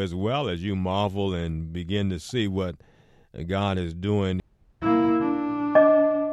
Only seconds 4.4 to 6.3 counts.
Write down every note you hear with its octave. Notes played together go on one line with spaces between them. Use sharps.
A#3 E4
D4
D#5 D6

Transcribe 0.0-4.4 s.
as well as you marvel and begin to see what God is doing